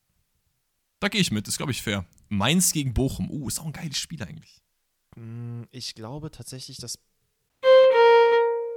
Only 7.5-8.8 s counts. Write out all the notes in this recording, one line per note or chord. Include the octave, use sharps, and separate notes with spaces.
C5
A#4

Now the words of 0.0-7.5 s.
Da gehe ich mit, ist glaube ich fair. Mainz gegen Bochum. Uh, ist auch ein geiles Spiel eigentlich. Mm, Ich glaube tatsächlich, dass